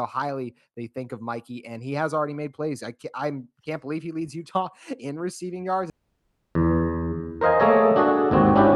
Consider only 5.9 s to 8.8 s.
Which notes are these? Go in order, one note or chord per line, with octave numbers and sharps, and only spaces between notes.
E2
A#4 C5 D#5 F5 G#5
A3 A#3 G#4 A4 C#5 D#5
D4 F#4 G#4 A4
G#1 D#2 C4 F#4
C#4 D4 E4 F#4 G4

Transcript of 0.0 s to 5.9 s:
how highly they think of Mikey. And he has already made plays. I can't, I can't believe he leads Utah in receiving yards.